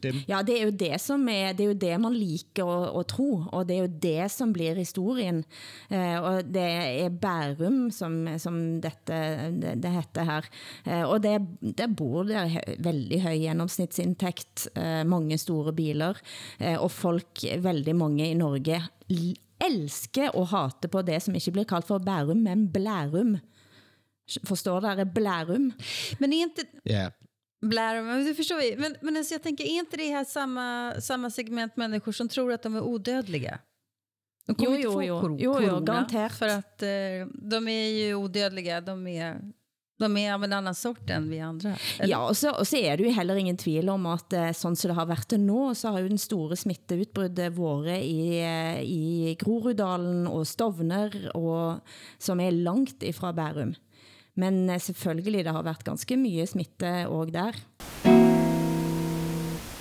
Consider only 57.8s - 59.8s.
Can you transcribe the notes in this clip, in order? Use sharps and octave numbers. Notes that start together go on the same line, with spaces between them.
E3 A#3 C4 E4 F#4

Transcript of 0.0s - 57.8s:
dem. Ja, det er jo det, som er, det er jo det, man liker at, at tro, og det er jo det, som bliver historien. Uh, og det er Bærum, som, som dette, det, det heter her. Uh, og det, det bor der veldig høj gennemsnitsindtægt, uh, eh, mange store biler, uh, og folk, veldig mange i Norge, elsker og hate på det, som ikke bliver kaldt for Bærum, men Blærum. Forstår dere? Blærum. Men är inte... Ja, Blärum, men du förstår vi. Men, men alltså jag tänker, är inte det här samma, samma segment människor som tror att de är odödliga? De kommer jo, inte få jo, kor jo, jo, corona, garanterat. för att eh, de är ju odödliga. De är De är av en annan sort än vi andra. eller? Ja, og så, og så er det jo heller ingen tvil om at eh, sånn som det har været til nå, så har jo den store smitteutbruddet våre i, eh, i Groruddalen og Stovner, og, som er langt ifra Bærum. Men eh, selvfølgelig, det har været ganske mye smitte også der.